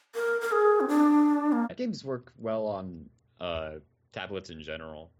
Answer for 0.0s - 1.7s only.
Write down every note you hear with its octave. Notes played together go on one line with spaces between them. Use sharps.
A#4
A#4
G#4
C4
D4
A#3